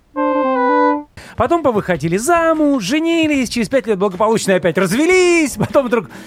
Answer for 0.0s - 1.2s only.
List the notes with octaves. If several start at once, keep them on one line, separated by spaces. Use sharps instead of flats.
D4 C5
D4
C4
B4
D4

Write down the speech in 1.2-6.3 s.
Потом повыходили замуж, женились, через 5 лет благополучно опять развелись. Потом вдруг